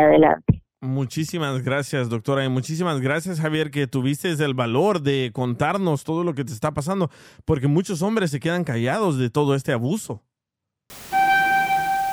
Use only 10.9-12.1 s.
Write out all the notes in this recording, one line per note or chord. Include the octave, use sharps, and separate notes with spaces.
G5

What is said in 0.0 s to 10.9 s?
adelante. Muchísimas gracias, doctora, y muchísimas gracias, Javier, que tuviste el valor de contarnos todo lo que te está pasando, porque muchos hombres se quedan callados de todo este abuso.